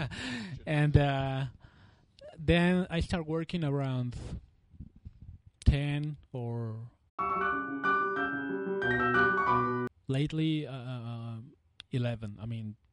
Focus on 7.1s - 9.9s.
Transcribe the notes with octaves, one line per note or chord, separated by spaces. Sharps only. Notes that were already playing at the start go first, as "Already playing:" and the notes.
G3 C#6 E6
C#6 E6
G3
D6 F#6
C#3
C#3
G3 D6 F#6
G3
C#3 E6 G6
C#3
G3
G3
B2 G6
A#6
B2 E6 G6
G3 D6 F#6
G3
C#6
B2 B5 D6
B2